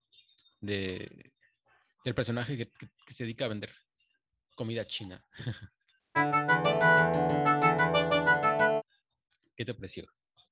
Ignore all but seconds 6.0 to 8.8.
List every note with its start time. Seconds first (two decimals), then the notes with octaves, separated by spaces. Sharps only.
6.15 D3 E4
6.32 D3 A4
6.48 E2 B4
6.64 A3 D5
6.81 E2 B4
6.97 E2
7.13 D3
7.29 D3
7.45 D4 A4
7.62 E2 A4
7.78 E2 B4
7.94 D4 D5
8.11 D4 D5
8.27 D3 B4
8.43 A3 A4
8.59 A3 B4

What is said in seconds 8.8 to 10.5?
¿Qué te pareció,